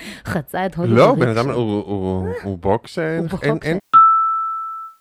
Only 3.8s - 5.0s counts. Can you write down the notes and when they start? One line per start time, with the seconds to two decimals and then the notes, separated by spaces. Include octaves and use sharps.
3.94 E6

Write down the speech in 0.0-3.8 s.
חצה את הודו לא. בן אדם, הוא- הוא הוא בוקס הוא בוקס אין-.